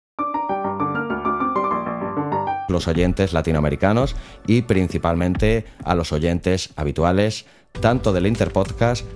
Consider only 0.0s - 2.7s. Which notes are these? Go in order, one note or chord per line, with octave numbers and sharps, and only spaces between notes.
D4 D6
D4 A#5
G3 G5
G2 A#5
D3 D6
A#3 F6
D2 F6
D2 D6
C4 D6
G3 C6
D6
A#1 C6
A#1
G2
D3
G2 A#5
G5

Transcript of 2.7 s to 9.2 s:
los oyentes latinoamericanos y principalmente a los oyentes habituales tanto del Interpodcast